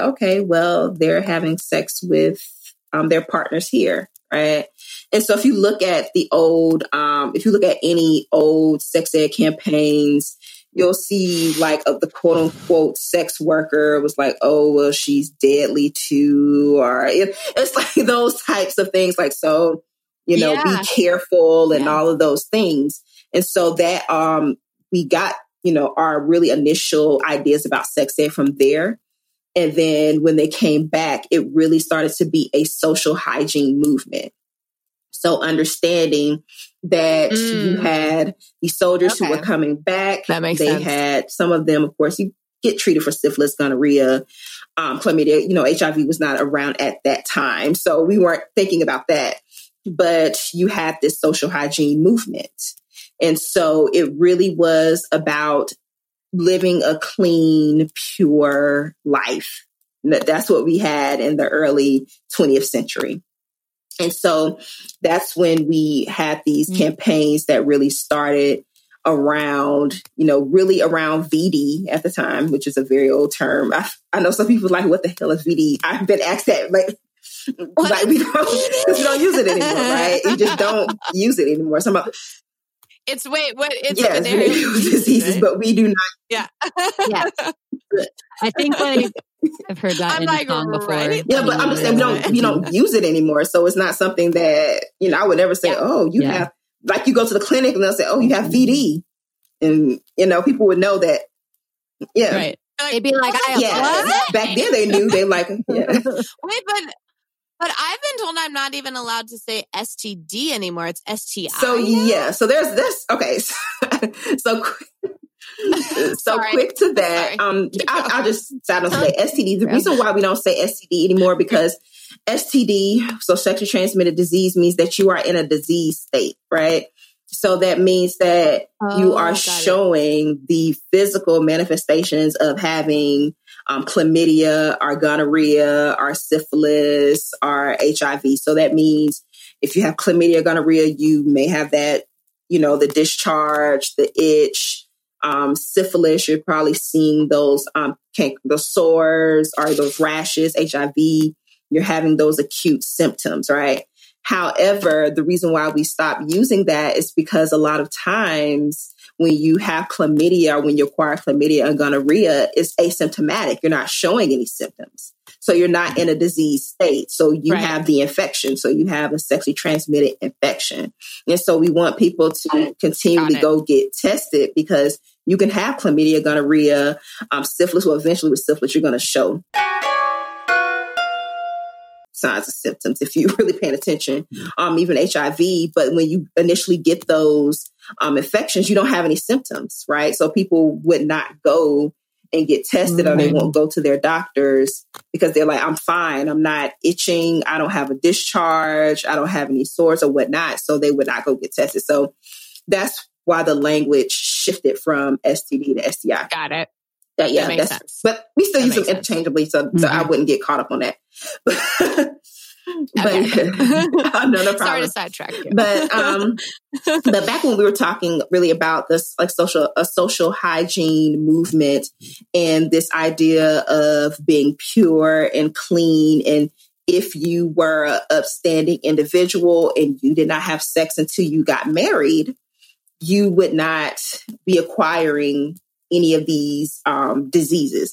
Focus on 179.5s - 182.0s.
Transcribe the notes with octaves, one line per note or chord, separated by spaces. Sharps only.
F#4 G4 G#5 A#5
E4 C#5 D5 G#5
F4 F#4 B4 F#6
F5